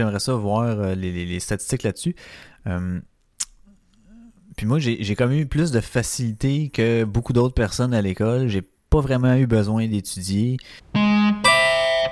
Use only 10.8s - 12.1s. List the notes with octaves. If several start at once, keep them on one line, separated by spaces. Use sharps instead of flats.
G#3
C5 E5 B5 D6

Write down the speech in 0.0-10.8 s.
j'aimerais ça voir euh, les statistiques là-dessus. Euh, puis moi, j'ai j'ai comme eu plus de facilité que beaucoup d'autres personnes à l'école. J'ai pas vraiment eu besoin d'étudier.